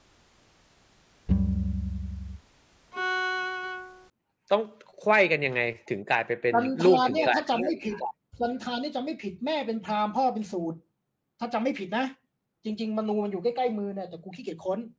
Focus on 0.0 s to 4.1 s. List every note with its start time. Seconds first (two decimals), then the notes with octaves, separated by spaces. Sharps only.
1.29 C#2 F#2 F#3 G3
2.94 F#4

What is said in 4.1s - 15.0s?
ต้องไขว้กันยังไง ถึงกลายไปเป็นจันลูกทานถึงเนี่ยกลายถ้าจำไม่ผิดจันทานนี่จำไม่ผิดแม่เป็นพราหมณ์พ่อเป็นสูตรถ้าจำไม่ผิดนะจริง ๆ มนูมันอยู่ใกล้ๆมือเนี่ยแต่กูขี้เกียจค้น